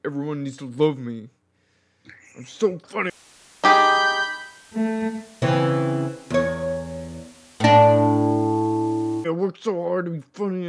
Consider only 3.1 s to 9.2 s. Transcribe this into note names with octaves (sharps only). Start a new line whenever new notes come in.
D#4 G4 G#4 B5 G6
A3
C#3 E3 C4
E2 C#5
A2 D4